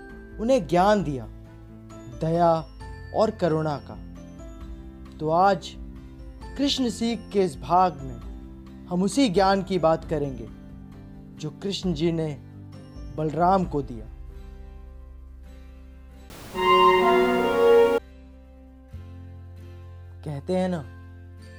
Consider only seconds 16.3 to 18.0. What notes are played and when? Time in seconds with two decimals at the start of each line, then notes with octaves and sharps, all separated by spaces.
16.55 F#3 A#5 C6
17.02 F#3 B3 F5
17.38 C#4 A#4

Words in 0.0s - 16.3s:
उन्हें ज्ञान दिया, दया और करुणा का। तो आज कृष्ण सीख के इस भाग में हम उसी ज्ञान की बात करेंगे, जो कृष्ण जी ने बलराम को दिया।